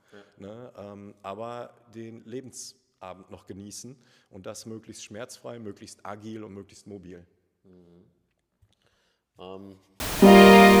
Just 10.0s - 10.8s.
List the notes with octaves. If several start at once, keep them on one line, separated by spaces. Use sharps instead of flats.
G3 A#3 F4 A#4 D#5